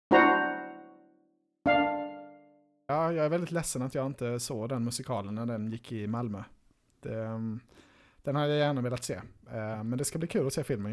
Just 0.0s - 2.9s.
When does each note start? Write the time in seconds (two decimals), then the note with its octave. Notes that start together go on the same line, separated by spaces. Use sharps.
0.11 D4 E4 F#4 C5 A#5
1.66 D4 F5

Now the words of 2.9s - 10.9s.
Ja, jag är väldigt ledsen att jag inte såg den musikalen när den gick i Malmö. Det, um, den hade jag gärna velat se. Eh, men det ska bli kul att se filmen.